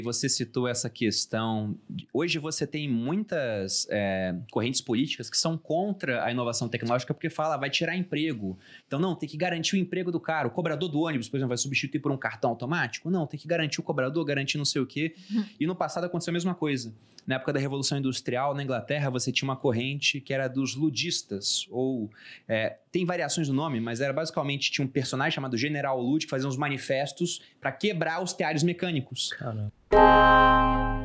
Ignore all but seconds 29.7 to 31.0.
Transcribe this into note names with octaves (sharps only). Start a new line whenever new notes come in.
D1 C4 G#4 D#5 A5